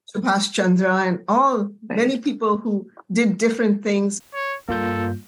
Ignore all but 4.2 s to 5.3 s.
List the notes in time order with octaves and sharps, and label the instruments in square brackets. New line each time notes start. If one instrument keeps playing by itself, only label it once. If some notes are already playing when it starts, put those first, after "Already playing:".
[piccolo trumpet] C#5
[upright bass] G2 [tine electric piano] A#3 F4 G6 [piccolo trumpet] A4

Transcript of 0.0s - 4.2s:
Subhash Chandra and all many people who did different things.